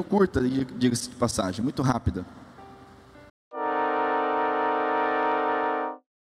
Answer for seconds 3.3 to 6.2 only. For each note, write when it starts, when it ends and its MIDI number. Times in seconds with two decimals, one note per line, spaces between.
3.55 5.94 60
3.55 5.94 63
3.55 5.94 69
3.55 5.94 70
3.55 5.94 74
3.55 5.94 78